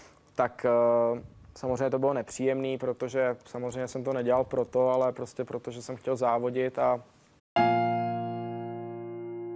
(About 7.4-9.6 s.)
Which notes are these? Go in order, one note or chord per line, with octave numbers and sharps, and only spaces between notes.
A#2 F3 A#3 F5 G#5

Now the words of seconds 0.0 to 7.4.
tak eh, samozřejmě to bylo nepříjemný, protože samozřejmě jsem to nedělal proto, ale prostě proto, že jsem chtěl závodit a